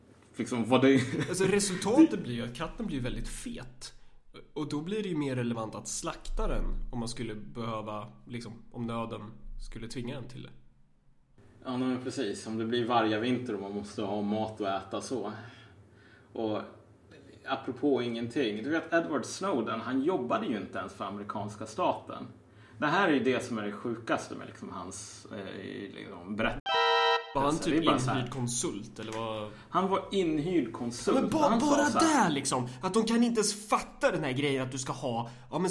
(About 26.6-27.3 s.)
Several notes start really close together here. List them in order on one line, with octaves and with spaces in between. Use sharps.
G5 E5 B5 A#4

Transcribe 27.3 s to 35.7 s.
Var han typ inhyrd konsult eller vad? Han var inhyrd konsult. Men ba, bara där liksom! Att de kan inte ens fatta den här grejen att du ska ha Ja men